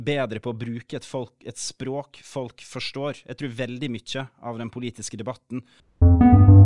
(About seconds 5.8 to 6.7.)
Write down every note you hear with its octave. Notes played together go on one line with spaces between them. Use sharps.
F2
B3
G2
G2